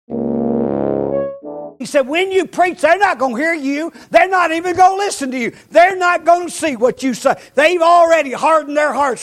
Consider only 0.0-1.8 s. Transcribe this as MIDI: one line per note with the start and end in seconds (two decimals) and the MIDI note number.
0.10 1.21 37
0.10 0.67 58
0.68 1.08 44
1.10 1.31 73
1.43 1.65 40
1.43 1.65 57
1.43 1.65 62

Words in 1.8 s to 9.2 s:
he said, When you preach, they're not going to hear you. They're not even going to listen to you. They're not going to see what you say. They've already hardened their hearts.